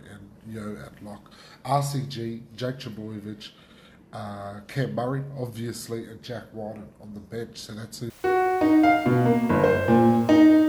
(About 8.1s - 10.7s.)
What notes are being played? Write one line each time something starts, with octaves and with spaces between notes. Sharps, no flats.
F#4
D#4
F5
B2
A#3
G1
C5
A#2
D#4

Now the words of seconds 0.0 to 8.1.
and Yeo at lock. RCG, Jake Trbojevic, uh, Cam Murray, obviously, and Jack Wighton on the bench. So that's who